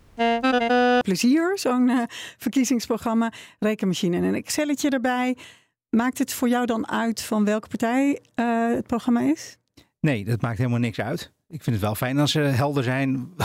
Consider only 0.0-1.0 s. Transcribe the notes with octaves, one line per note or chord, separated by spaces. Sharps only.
A#3
C4
B3
A#3
B3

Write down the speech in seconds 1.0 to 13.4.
plezier, zo'n uh, verkiezingsprogramma, rekenmachine en een Excelletje erbij. Maakt het voor jou dan uit van welke partij uh, het programma is? Nee, dat maakt helemaal niks uit. Ik vind het wel fijn als ze helder zijn